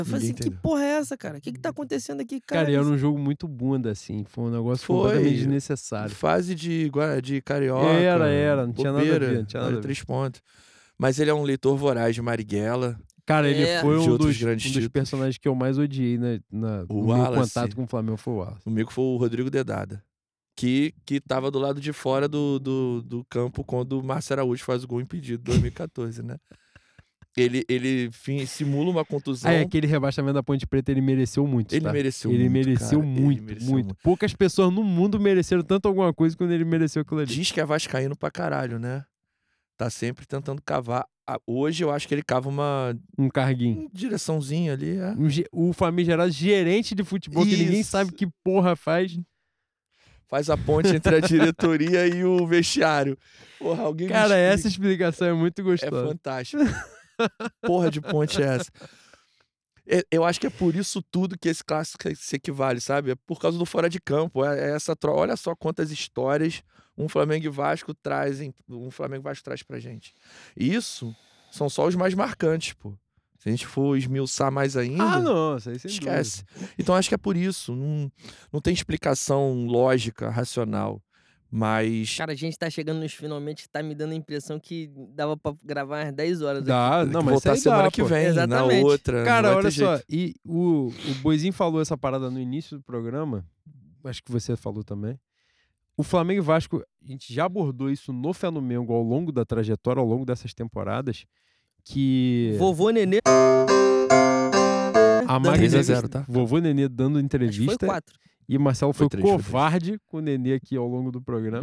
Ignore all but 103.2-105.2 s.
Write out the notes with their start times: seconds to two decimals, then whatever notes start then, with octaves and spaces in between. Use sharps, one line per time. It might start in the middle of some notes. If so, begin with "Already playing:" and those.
103.26 C3 D#5
103.68 G3 C4
104.10 C3 F5
104.53 G3 C4
104.95 A2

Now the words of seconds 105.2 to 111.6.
a dando Magda- 3 a entrevista. 0, tá? vovô Nenê dando Acho que foi entrevista 4. e Marcelo foi, Foi três, foi covarde com o Nenê aqui ao longo do programa.